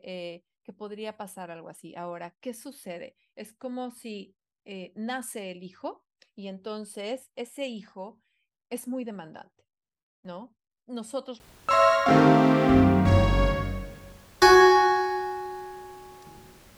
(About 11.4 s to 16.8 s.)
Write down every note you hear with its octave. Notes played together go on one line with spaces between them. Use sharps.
C#5 E5 C6 E6 F6 A#6
D#3 A3 C4 G4 F5
F#2
F#1 C#5
F#4 G#5